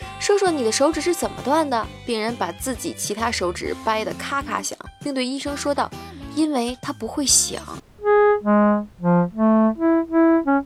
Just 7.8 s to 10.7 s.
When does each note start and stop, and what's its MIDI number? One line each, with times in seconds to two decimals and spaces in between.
8.01 8.34 68
8.43 8.79 56
9.01 9.22 53
9.33 9.68 57
9.78 10.00 64
10.07 10.37 64
10.47 10.58 61